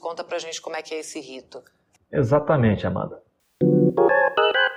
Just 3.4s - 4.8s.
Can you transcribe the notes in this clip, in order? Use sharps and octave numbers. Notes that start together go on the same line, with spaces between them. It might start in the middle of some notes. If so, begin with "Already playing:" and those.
D3 F3 F#3 B3
F4 G4 G#4 A#4 C#5
C5 C#5 G#5 A5
G#4 A#4 D#5 E6 F#6
C5 G5 G#5 B5 F#6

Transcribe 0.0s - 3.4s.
Conta para a gente como é que é esse rito. Exatamente, Amanda.